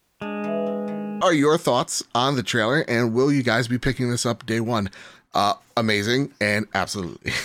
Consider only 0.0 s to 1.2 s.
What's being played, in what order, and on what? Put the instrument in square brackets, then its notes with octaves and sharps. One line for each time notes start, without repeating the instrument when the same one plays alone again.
[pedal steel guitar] G#3 [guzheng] D4
[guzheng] E3
C4
D#3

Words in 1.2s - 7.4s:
are your thoughts on the trailer, and will you guys be picking this up day one? Uh, amazing and absolutely.